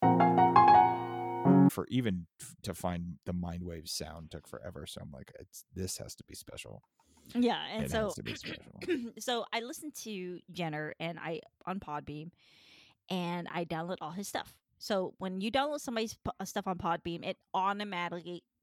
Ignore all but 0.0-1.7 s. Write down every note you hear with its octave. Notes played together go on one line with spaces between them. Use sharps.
A#2 F3 C4 F#5 A#5
F5 G#5
F#5 A#5
G#5 C6
G#5
F#5 A#5
C#3 F#3 C#4